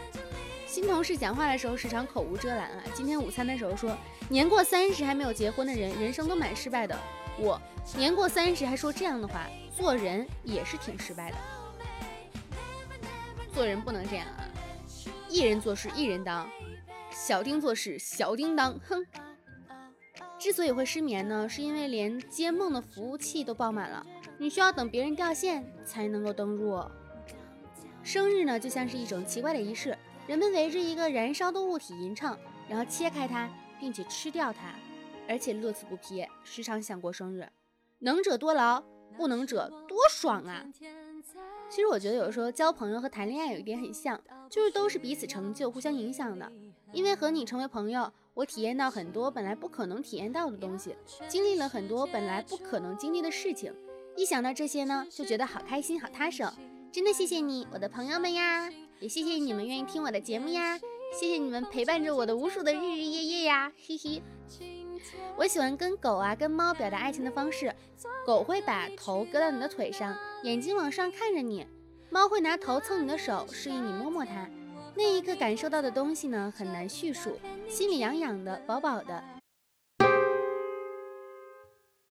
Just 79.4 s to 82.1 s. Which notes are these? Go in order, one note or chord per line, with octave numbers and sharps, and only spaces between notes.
G4 G#4 C5